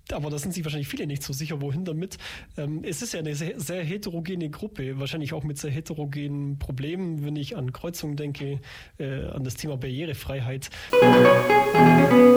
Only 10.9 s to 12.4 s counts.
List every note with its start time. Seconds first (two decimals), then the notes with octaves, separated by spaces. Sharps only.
10.93 B4
11.02 B1 B2 G#4
11.13 B4
11.25 C#5
11.50 G#4
11.74 E2 G#4
11.78 B2
11.86 G#4
11.98 C#4
12.11 B3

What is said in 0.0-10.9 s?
aber da sind sich wahrscheinlich viele nicht so sicher, wohin damit. Ähm, es ist ja eine sehr, sehr heterogene Gruppe, wahrscheinlich auch mit sehr heterogenen Problemen, wenn ich an Kreuzungen denke, äh, an das Thema Barrierefreiheit.